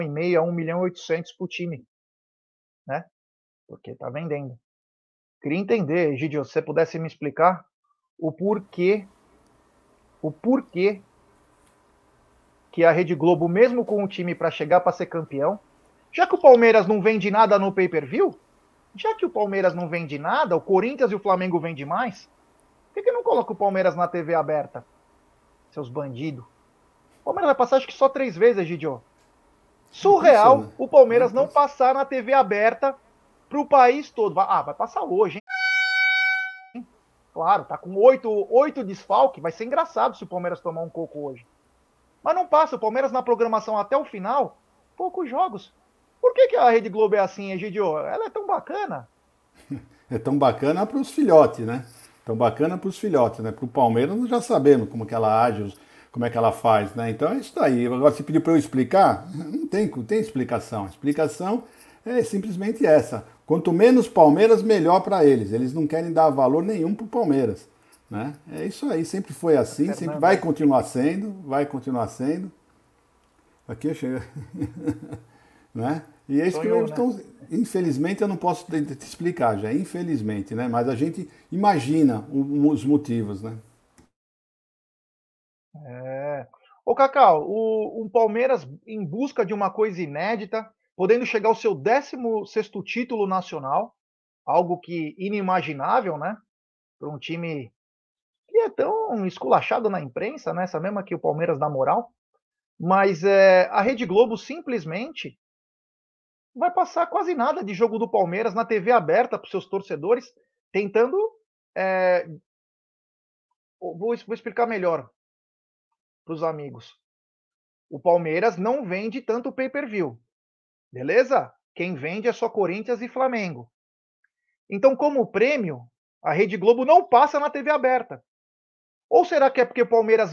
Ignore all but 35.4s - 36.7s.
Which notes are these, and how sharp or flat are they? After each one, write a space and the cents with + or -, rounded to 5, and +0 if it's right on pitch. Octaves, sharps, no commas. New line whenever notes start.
F#5 +40